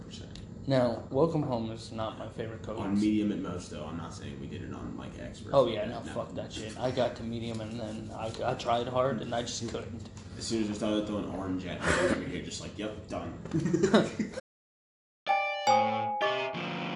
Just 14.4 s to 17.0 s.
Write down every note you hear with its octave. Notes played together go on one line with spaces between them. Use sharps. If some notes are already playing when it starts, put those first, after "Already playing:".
D5 D#5 G5 G#5
A2 C5 G5 G#5 D#6
G4 D#5 E5 C#6 D6
D2 F3